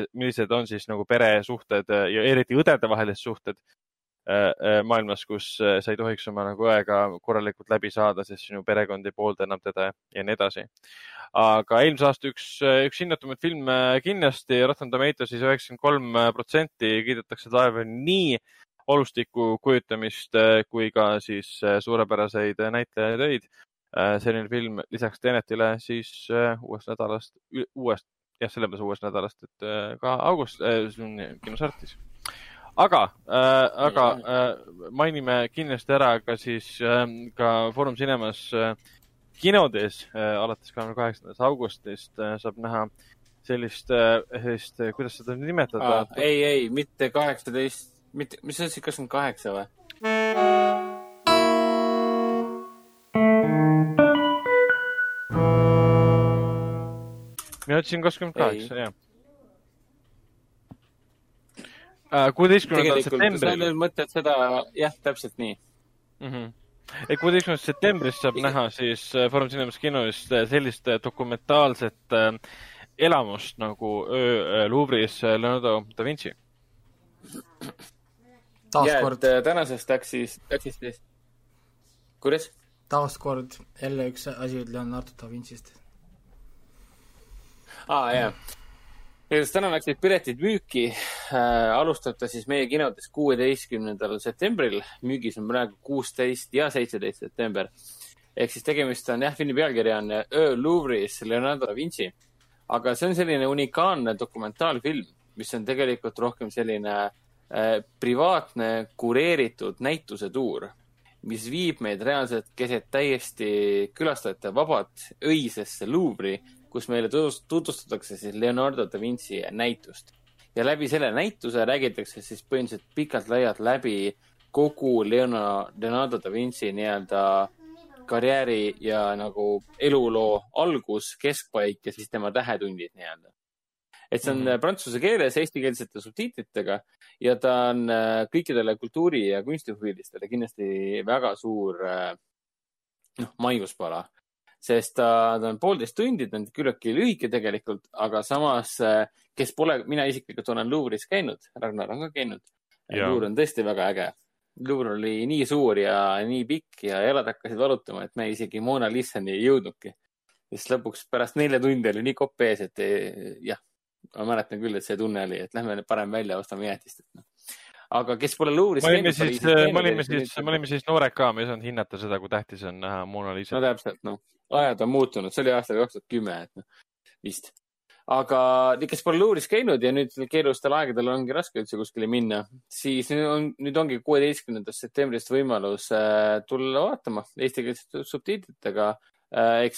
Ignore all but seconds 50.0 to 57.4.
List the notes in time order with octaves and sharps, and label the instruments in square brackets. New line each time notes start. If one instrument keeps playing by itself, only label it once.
[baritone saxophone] A3
[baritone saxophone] G#3 [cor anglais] F#4
[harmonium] A#3 F#4 [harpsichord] E4
[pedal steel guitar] A3
D#3
D4
B5
B4
F#6
[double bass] A#1 E3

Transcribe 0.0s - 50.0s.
millised on siis nagu peresuhted eh, ja eriti õdedevahelised suhted eh, maailmas, kus sa ei tohiks oma nagu õega korralikult läbi saada, sest sinu perekond ei poolda enam teda ja nii edasi. aga eelmise aasta üks, üks hinnatumaid filme kindlasti, Rotten Tomatoes'is üheksakümmend kolm protsenti kiidetakse taeva nii olustiku kujutamist kui ka siis suurepäraseid näitlejatöid. Äh, selline film lisaks Tenetile siis äh, uuest nädalast, uuest, jah, sellepärast uuest nädalast, et äh, ka august äh,, kinos Artis. Aga äh,, aga äh, mainime kindlasti ära ka siis äh, ka Foorum Cinemas äh, kinodes äh, alates kahekümne kaheksandast augustist äh, saab näha sellist äh,, sellist äh,, kuidas seda nimetada? ei, ei, mitte kaheksateist, mitte, mis sa ütlesid, kakskümmend kaheksa või?